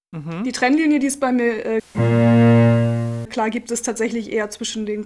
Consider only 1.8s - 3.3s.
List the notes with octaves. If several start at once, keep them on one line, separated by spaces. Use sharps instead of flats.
A#2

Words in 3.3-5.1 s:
klar gibt, ist tatsächlich eher zwischen den